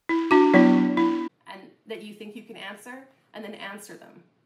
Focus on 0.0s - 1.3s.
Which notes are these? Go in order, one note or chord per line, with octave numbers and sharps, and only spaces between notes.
E4
D4 F#4
F#3 B3 D4 E4
E4